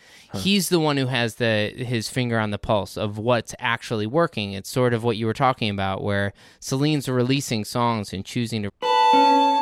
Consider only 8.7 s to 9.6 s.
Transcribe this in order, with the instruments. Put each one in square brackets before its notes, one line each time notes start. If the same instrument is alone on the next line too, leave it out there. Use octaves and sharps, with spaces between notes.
[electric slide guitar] B4 [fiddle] A5
[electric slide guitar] C#4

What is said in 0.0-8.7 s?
He's the one who has the his finger on the pulse of what's actually working. It's sort of what you were talking about, where Celine's releasing songs and choosing to